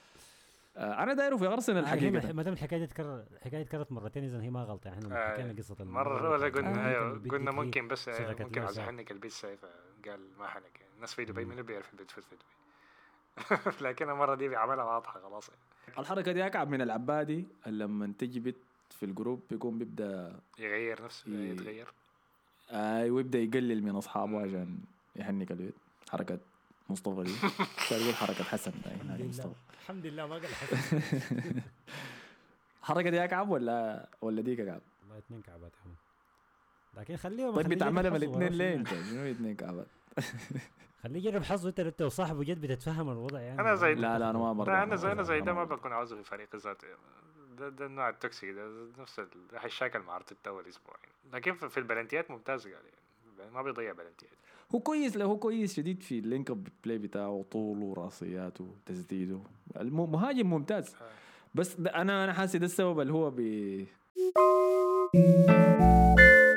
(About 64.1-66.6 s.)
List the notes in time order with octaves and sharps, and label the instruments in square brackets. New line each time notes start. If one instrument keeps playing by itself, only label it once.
[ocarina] F#4
[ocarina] F#4 [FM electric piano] D#5 C6 D#6
[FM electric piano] E3 F3 [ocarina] C#5
[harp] A3 D4
[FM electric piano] B1 F3 [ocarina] F#5
[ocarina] C5 [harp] F#6 A6 C7